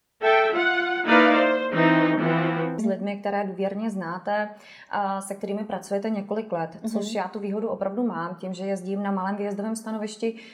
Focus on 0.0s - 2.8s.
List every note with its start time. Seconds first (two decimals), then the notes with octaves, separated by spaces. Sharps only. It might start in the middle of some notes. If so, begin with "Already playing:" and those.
0.23 A4 E5 G5
0.53 F4 F#5
1.05 A#3 D#4 E4 B4 D5 F5
1.35 C5
1.71 E3 C4 D#4
2.19 E3 F3 B3 C4